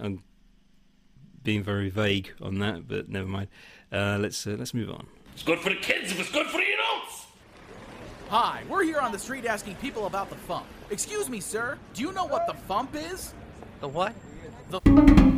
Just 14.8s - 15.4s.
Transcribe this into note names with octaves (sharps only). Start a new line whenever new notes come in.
C#4
D4
C#4
C4